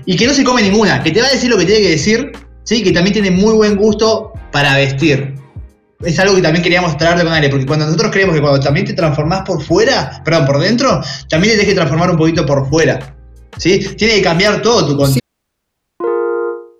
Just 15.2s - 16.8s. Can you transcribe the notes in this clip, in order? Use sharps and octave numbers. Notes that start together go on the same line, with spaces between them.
F4 G#4 A#4